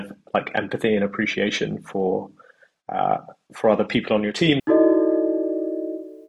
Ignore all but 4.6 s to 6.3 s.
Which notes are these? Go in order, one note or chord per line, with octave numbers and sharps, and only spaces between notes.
D#4 E4 F#4 A4 D5 D#5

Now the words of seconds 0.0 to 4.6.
of like empathy and appreciation for uh, for other people on your team